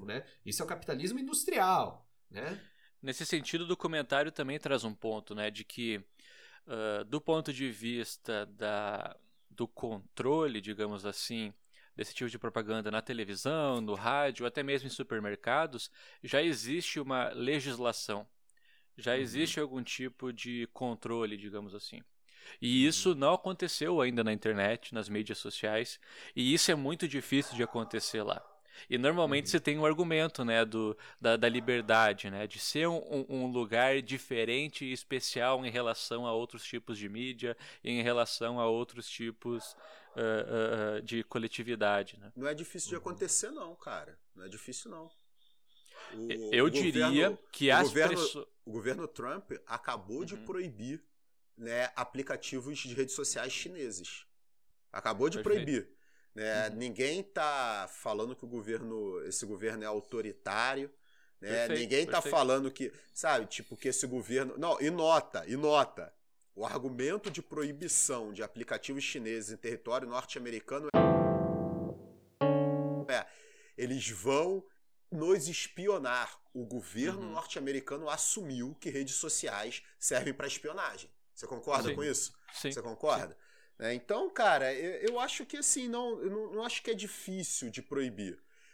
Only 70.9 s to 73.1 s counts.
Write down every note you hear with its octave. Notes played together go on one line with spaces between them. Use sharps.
G1 F2 C3 E3 A3 G4
D3 C#4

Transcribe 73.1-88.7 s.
é eles vão nos espionar. O governo uhum. norte-americano assumiu que redes sociais servem para espionagem. Você concorda Sim. com isso? Sim. Você concorda? Sim. É, então, cara, eu, eu, acho que assim, não, eu não, não, acho que é difícil de proibir.